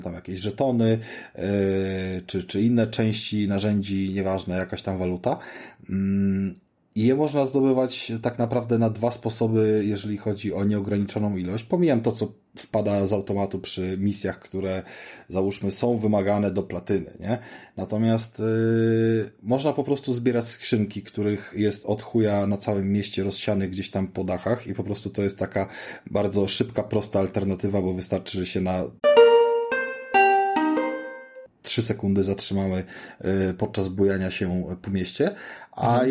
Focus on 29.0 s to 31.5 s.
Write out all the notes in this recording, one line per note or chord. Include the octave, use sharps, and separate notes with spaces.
D5
A#4
C5
G4
D#4
C5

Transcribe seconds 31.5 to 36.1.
trzy sekundy zatrzymamy yy, podczas bujania się po mieście, a mhm.